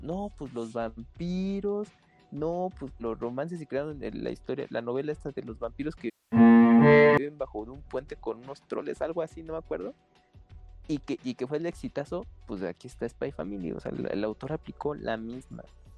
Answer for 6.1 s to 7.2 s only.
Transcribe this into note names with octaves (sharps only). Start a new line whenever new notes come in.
A#2
D3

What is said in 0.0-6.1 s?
No, pues los vampiros, no, pues los romances y crearon la historia, la novela esta de los vampiros que